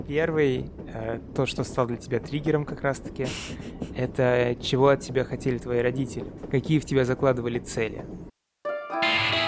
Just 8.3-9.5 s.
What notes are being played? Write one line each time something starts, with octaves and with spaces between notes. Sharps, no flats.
D5 F5
E4 G5 D#6
A2 F4
A2 D4
E4 G#4 E5 C#6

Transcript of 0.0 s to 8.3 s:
Первый, э, то, что стал для тебя триггером как раз-таки, это чего от тебя хотели твои родители, какие в тебя закладывали цели.